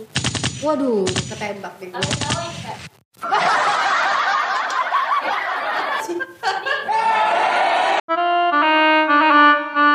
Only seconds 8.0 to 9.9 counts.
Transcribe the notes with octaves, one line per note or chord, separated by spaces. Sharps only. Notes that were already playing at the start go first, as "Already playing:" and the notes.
E4
F4
D4
D#4
D4
D#4
D4
D4